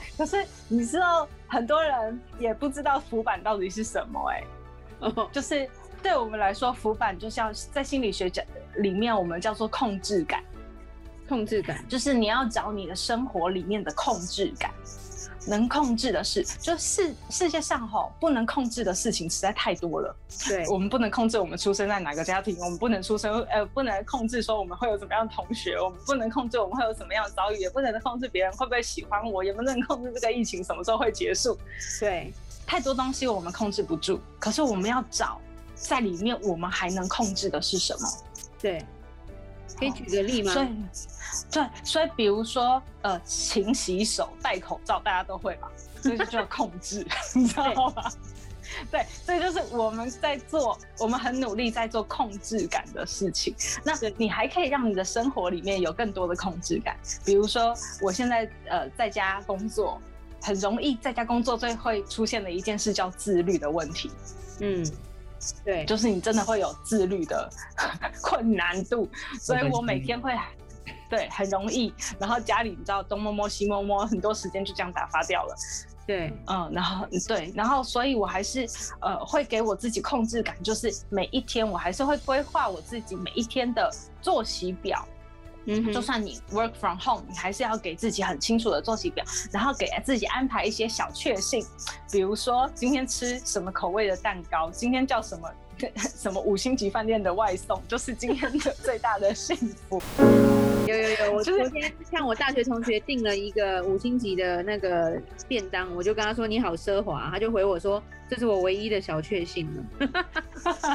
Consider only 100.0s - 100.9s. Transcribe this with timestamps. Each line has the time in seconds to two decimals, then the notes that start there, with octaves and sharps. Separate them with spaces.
100.19 A#2 G#3 C#4